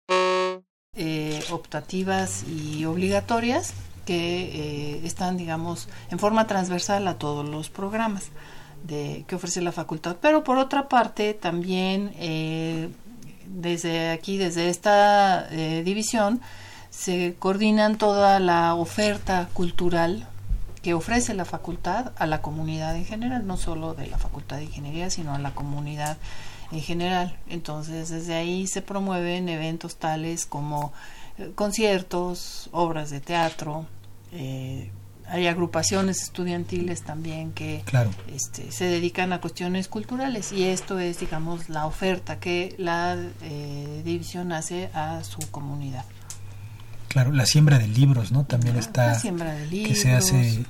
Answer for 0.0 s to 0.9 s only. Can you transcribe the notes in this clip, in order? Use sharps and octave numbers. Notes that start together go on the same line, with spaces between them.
F#3